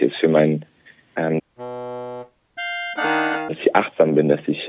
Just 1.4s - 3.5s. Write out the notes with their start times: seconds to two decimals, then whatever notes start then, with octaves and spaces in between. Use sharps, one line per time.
1.58 B2
2.58 F5 G6
2.97 D#3 D4 D#4 F5 F#5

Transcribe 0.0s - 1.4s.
ist für mein, ähm,